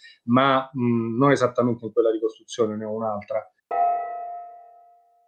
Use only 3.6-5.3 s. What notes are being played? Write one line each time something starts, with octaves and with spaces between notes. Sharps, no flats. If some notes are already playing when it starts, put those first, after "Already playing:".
A#4 E5 F5 G5